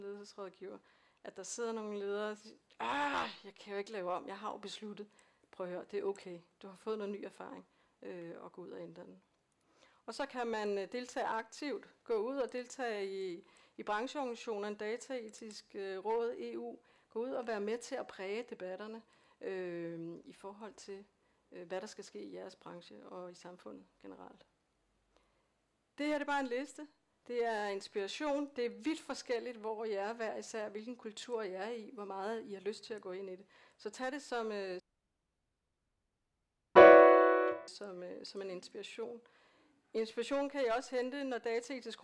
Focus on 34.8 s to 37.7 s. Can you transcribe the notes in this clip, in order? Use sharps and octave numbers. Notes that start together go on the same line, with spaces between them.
E4 F#4 B4 C#5 D5 E5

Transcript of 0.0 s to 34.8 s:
ledelsesrådgiver, at der sidder nogle ledere og siger, ah, jeg kan jo ikke lave om, jeg har jo besluttet. Prøv at høre, det er okay. Du har fået noget ny erfaring øh, og gå ud og ændre den. Og så kan man øh, deltage aktivt, gå ud og deltage i, i brancheorganisationen Dataetisk øh, Råd, EU, gå ud og være med til at præge debatterne øh, i forhold til, øh, hvad der skal ske i jeres branche og i samfundet generelt. Det her det er bare en liste. Det er inspiration. Det er vidt forskelligt, hvor jeg er hver især, hvilken kultur jeg er i, hvor meget I har lyst til at gå ind i det. Så tag det som, øh,